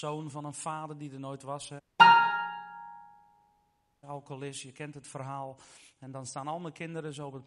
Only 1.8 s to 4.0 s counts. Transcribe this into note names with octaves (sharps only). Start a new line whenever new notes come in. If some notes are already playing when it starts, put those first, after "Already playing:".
G#5 A#5 F6